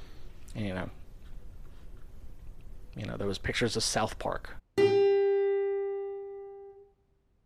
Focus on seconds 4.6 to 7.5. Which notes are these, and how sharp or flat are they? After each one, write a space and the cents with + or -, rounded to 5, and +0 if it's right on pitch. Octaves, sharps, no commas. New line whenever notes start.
G4 +20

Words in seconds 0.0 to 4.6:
And, you know, you know, there was pictures of South Park.